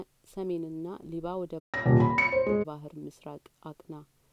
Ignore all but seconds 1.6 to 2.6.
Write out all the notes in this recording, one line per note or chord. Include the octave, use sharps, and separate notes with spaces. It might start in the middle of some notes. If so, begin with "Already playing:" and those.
A#6
D#1
B5
C#7
C5
G#3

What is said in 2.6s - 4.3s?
ባህር ምስራቅ አቅና